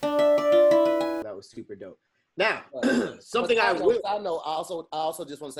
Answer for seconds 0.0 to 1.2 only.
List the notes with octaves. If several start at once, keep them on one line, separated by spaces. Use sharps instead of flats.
D4
E5
D5
F4
E4
B4
G#5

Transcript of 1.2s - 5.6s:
That was super dope. Now, something But I side note- will, side note, I also I also just want to